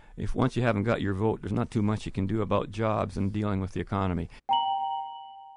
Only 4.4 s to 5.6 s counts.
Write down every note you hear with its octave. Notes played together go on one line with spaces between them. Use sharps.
G5 A#5 F#7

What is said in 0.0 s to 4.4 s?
if once you haven't got your vote, there's not too much you can do about jobs and dealing with the economy.